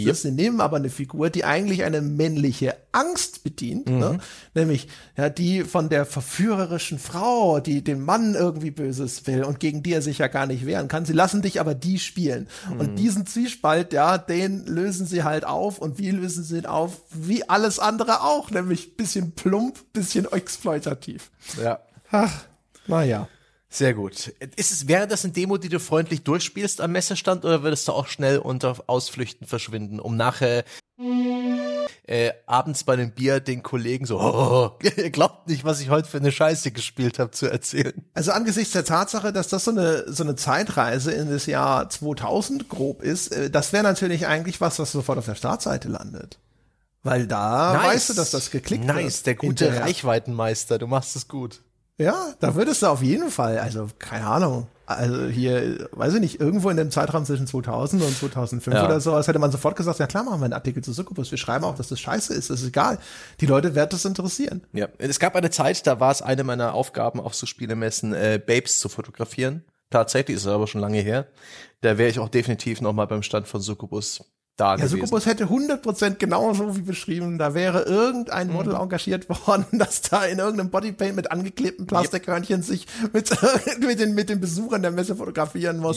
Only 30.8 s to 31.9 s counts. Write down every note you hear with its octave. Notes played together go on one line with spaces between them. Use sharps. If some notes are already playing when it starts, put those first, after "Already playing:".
B3
D5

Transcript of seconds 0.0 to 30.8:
yep. ist. Sie nehmen aber eine Figur, die eigentlich eine männliche Angst bedient, mhm. ne? nämlich ja die von der verführerischen Frau, die den Mann irgendwie Böses will und gegen die er sich ja gar nicht wehren kann. Sie lassen dich aber die spielen. Mhm. Und diesen Zwiespalt, ja, den lösen sie halt auf. Und wie lösen sie ihn auf? Wie alles andere auch, nämlich bisschen plump, bisschen exploitativ. Ja. Ach, naja. Sehr gut. Ist es, wäre das ein Demo, die du freundlich durchspielst am Messestand oder würdest du auch schnell unter Ausflüchten verschwinden, um nachher